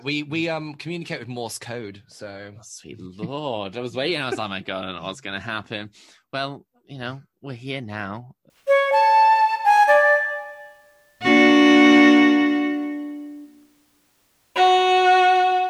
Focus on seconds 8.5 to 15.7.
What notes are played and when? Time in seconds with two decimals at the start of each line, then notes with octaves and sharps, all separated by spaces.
8.68 C#5
8.92 A5
9.65 G#5
9.88 D5
11.23 A#3 D4 F#4
14.55 F#4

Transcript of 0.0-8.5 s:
We we um communicate with Morse code, so Oh, sweet lord. I was waiting. I was like, my God, I don't know what's going to happen. Well, you know, we're here now.